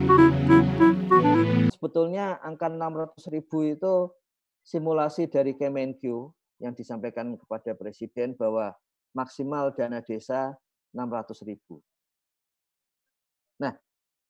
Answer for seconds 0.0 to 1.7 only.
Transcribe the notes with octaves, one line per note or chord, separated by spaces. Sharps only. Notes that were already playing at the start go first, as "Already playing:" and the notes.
Already playing: E2 C#3 F#3
F#4
E4
E4
E4
A2 E3 B3 F#4
D4
E4